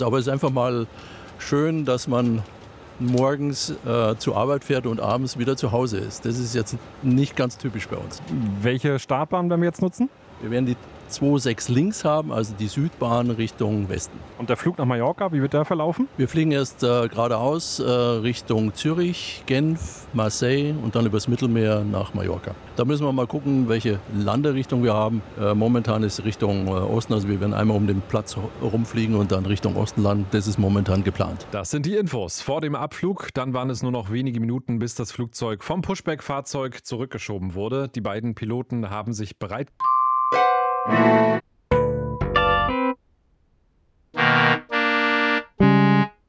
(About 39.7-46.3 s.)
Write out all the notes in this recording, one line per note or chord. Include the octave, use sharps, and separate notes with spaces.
C6 D6
B4 C5 F#5
A#2 E3 A3 F#4
D2 A#2 D3 B4
F#1 D2
D5 F5 A5
C4 B4
B2 D#3 A#3
A#3 D4
C#3 G3 G#3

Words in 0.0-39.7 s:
aber es ist einfach mal schön, dass man morgens äh, zur Arbeit fährt und abends wieder zu Hause ist. Das ist jetzt nicht ganz typisch bei uns. Welche Startbahn werden wir jetzt nutzen? Wir werden die 26 links haben, also die Südbahn Richtung Westen. Und der Flug nach Mallorca, wie wird der verlaufen? Wir fliegen erst äh, geradeaus äh, Richtung Zürich, Genf, Marseille und dann übers Mittelmeer nach Mallorca. Da müssen wir mal gucken, welche Landerichtung wir haben. Äh, momentan ist Richtung äh, Osten, also wir werden einmal um den Platz rumfliegen und dann Richtung Osten landen. Das ist momentan geplant. Das sind die Infos vor dem Abflug. Dann waren es nur noch wenige Minuten, bis das Flugzeug vom Pushback-Fahrzeug zurückgeschoben wurde. Die beiden Piloten haben sich bereit